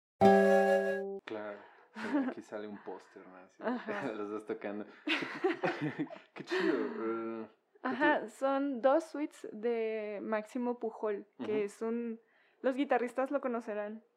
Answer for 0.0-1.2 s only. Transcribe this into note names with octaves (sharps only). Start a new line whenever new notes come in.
G3 G4 C#5 E5 G5